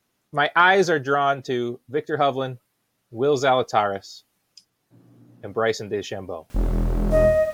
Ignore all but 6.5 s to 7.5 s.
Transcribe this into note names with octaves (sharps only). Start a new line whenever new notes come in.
E1
D#5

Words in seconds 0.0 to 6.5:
my eyes are drawn to Viktor Hovland, Will Zalatoris, and Bryson DeChambeau.